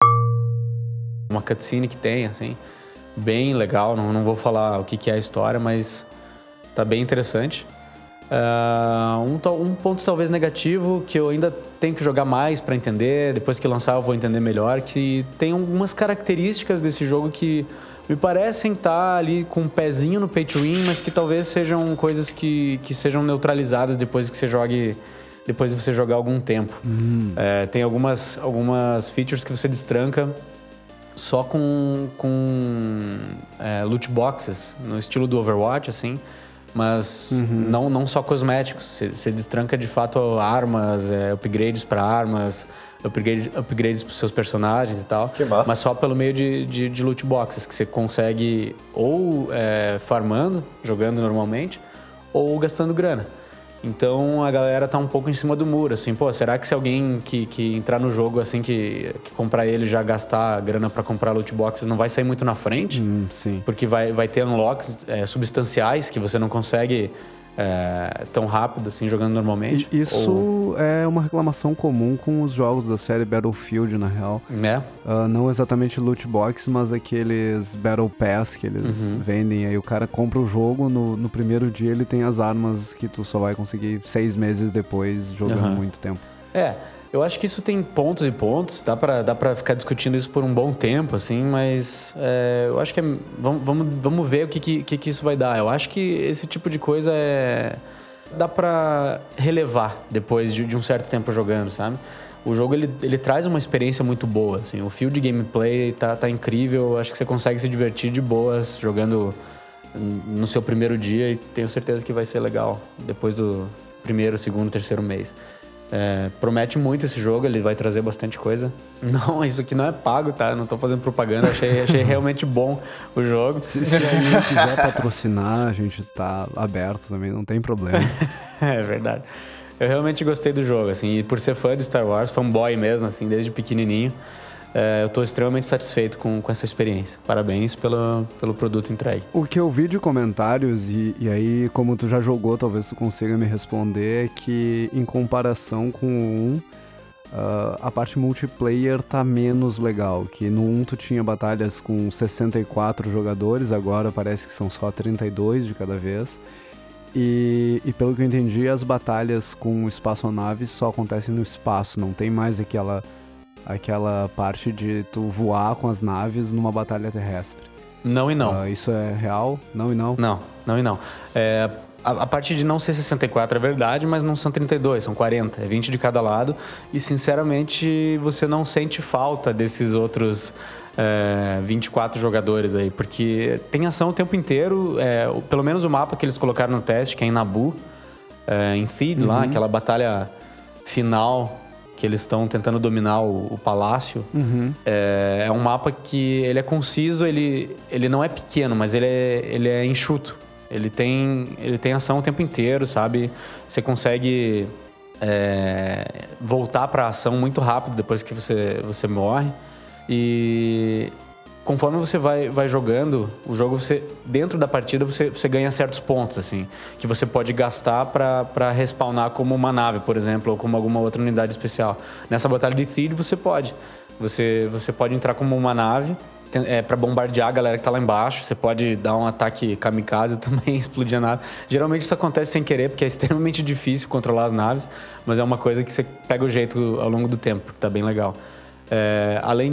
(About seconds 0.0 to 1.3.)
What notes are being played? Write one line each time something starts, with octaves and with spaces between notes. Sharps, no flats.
A#2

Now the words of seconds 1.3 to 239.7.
uma cutscene que tem, assim, bem legal, não, não vou falar o que, que é a história, mas tá bem interessante. Ah, um, um ponto talvez negativo que eu ainda tenho que jogar mais pra entender, depois que lançar eu vou entender melhor, que tem algumas características desse jogo que me parecem estar ali com um pezinho no pay to win, mas que talvez sejam coisas que, que sejam neutralizadas depois que você jogue depois de você jogar algum tempo. É, tem algumas, algumas features que você destranca só com, com é, loot boxes, no estilo do Overwatch, assim. Mas não, não só cosméticos. Você, você destranca de fato armas, é, upgrades para armas, upgrade, upgrades para seus personagens e tal. Que massa. Mas só pelo meio de, de, de loot boxes, que você consegue ou é, farmando, jogando normalmente, ou gastando grana. Então a galera tá um pouco em cima do muro, assim, pô, será que se alguém que, que entrar no jogo assim, que, que comprar ele já gastar grana pra comprar loot boxes, não vai sair muito na frente? Hum, sim. Porque vai, vai ter unlocks é, substanciais que você não consegue é, tão rápido assim jogando normalmente. Isso Ou, é uma reclamação comum com os jogos da série Battlefield, na real. né? Ah, não exatamente loot box, mas aqueles Battle Pass que eles Uhum. vendem. Aí o cara compra o jogo, no, no primeiro dia ele tem as armas que tu só vai conseguir seis meses depois, jogando Aham. muito tempo. É, eu acho que isso tem pontos e pontos, dá pra, dá pra ficar discutindo isso por um bom tempo, assim, mas é, eu acho que é, vamos, vamos, vamos ver o que, que, que isso vai dar. Eu acho que esse tipo de coisa é. dá pra relevar depois de, de um certo tempo jogando, sabe? O jogo ele, ele traz uma experiência muito boa, assim, o fio de gameplay tá, tá incrível, acho que você consegue se divertir de boas jogando no seu primeiro dia e tenho certeza que vai ser legal depois do primeiro, segundo, terceiro mês. É, promete muito esse jogo, ele vai trazer bastante coisa. Não, isso aqui não é pago, tá? Não tô fazendo propaganda, achei, achei realmente bom o jogo. Se, se alguém quiser patrocinar, a gente tá aberto também, não tem problema. É verdade. Eu realmente gostei do jogo, assim, e por ser fã de Star Wars, fanboy mesmo, assim, desde pequenininho, é, eu tô extremamente satisfeito com, com essa experiência. Parabéns pelo, pelo produto entregue. O que eu vi de comentários, e, e aí, como tu já jogou, talvez tu consiga me responder, é que em comparação com o 1, ah, a parte multiplayer tá menos legal. Que no 1 tu tinha batalhas com 64 jogadores, agora parece que são só 32 de cada vez. E, e pelo que eu entendi, as batalhas com espaçonaves só acontecem no espaço, não tem mais aquela, aquela parte de tu voar com as naves numa batalha terrestre. Não e não. Ah, isso é real? Não e não? Não, não e não. É, a, a parte de não ser 64 é verdade, mas não são 32, são 40. É 20 de cada lado. E, sinceramente, você não sente falta desses outros é, 24 jogadores aí. Porque tem ação o tempo inteiro. é, pelo menos o mapa que eles colocaram no teste, que é em Nabu, é, em Feed lá, aquela batalha final que eles estão tentando dominar o, o palácio. É, é um mapa que ele é conciso, ele, ele não é pequeno, mas ele é, ele é enxuto. Ele tem, ele tem ação o tempo inteiro, sabe? Você consegue é, voltar para a ação muito rápido depois que você, você morre. E conforme você vai, vai jogando, o jogo, você, dentro da partida, você, você ganha certos pontos, assim, que você pode gastar para respawnar como uma nave, por exemplo, ou como alguma outra unidade especial. Nessa batalha de Theed, você pode. Você, você pode entrar como uma nave é, para bombardear a galera que tá lá embaixo. Você pode dar um ataque kamikaze também, explodir a nave. Geralmente isso acontece sem querer, porque é extremamente difícil controlar as naves, mas é uma coisa que você pega o jeito ao longo do tempo, porque tá bem legal. É, além